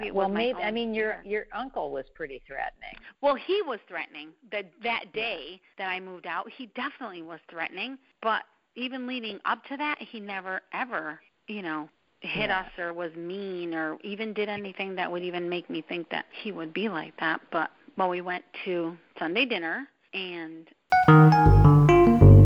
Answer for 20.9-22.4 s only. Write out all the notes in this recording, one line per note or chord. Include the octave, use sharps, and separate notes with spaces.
F#5
D#3
G#5
G1
D3
F4
A#3
G1